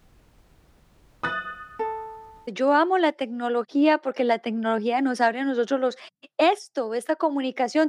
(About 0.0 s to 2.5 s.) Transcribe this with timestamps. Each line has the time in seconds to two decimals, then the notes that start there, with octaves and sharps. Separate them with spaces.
1.23 D#6 F#6 A6
1.79 A4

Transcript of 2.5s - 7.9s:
yo amo la tecnología porque la tecnología nos abre a nosotros los, esto, esta comunicación,